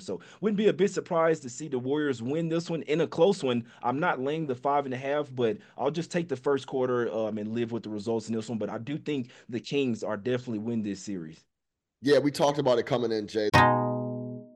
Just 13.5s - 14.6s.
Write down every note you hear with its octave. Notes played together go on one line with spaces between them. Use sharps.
B2 G#3 D#4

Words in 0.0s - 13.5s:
So wouldn't be a bit surprised to see the Warriors win this one in a close one. I'm not laying the five and a half, but I'll just take the first quarter um, and live with the results in this one. But I do think the Kings are definitely win this series. Yeah, we talked about it coming in, Jay.